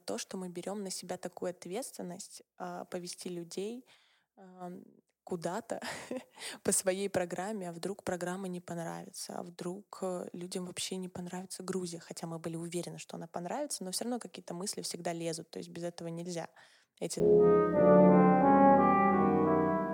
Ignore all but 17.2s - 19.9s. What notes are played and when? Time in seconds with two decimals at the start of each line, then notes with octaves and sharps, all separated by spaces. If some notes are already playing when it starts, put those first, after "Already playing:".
Already playing: E2 C#3 F3 G#3
17.36 D#4
17.71 F#1 F2 D3 F#3 D4
18.06 C4
18.40 E2 B2 G3 C#4
18.75 G4
19.09 F#2 D#3 G3 B3 F#4
19.45 E4